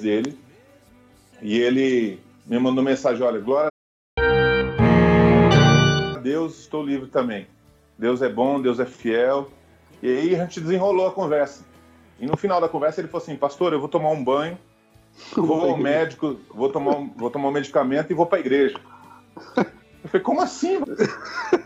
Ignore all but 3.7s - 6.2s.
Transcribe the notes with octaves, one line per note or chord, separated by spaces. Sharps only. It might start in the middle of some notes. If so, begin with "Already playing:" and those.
C2 A#4 G5
D#2 A#2 F3 G#4
D3 G4 D6 F#6